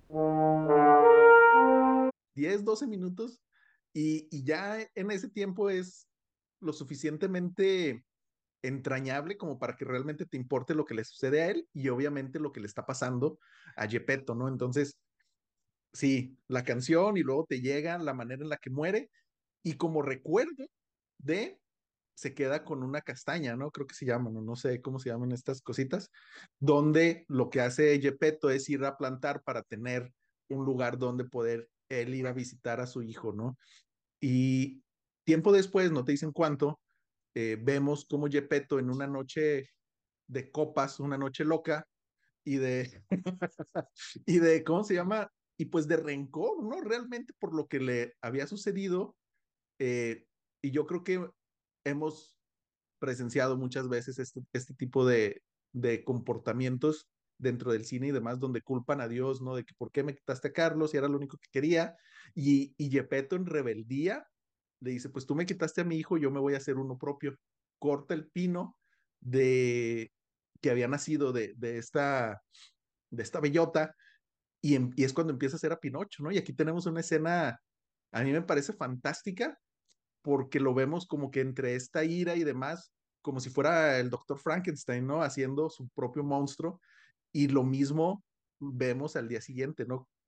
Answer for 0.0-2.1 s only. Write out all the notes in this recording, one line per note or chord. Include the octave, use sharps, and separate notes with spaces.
D#3
D3
A#4
C4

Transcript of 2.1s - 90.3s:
10, 12 minutos, y, y ya en ese tiempo es lo suficientemente entrañable como para que realmente te importe lo que le sucede a él y obviamente lo que le está pasando a Gepetto, ¿no? Entonces, sí, la canción y luego te llega la manera en la que muere y como recuerdo de se queda con una castaña, ¿no? Creo que se llaman, no, sé cómo se llaman estas cositas, donde lo que hace Gepetto es ir a plantar para tener un lugar donde poder él ir a visitar a su hijo, ¿no? Y tiempo después, no te dicen cuánto, eh, vemos como Gepetto en una noche de copas, una noche loca, y de, y de, ¿cómo se llama? Y pues de rencor, ¿no? Realmente por lo que le había sucedido. eh, y yo creo que hemos presenciado muchas veces este, este tipo de, de comportamientos dentro del cine y demás, donde culpan a Dios, ¿no? De que por qué me quitaste a Carlos y era lo único que quería. Y, y Gepetto en rebeldía le dice, pues tú me quitaste a mi hijo, yo me voy a hacer uno propio. Corta el pino de que había nacido de, de esta, de esta bellota y, en, y, es cuando empieza a ser a Pinocho, ¿no? Y aquí tenemos una escena, a mí me parece fantástica porque lo vemos como que entre esta ira y demás, como si fuera el doctor Frankenstein, ¿no? Haciendo su propio monstruo y lo mismo vemos al día siguiente, ¿no?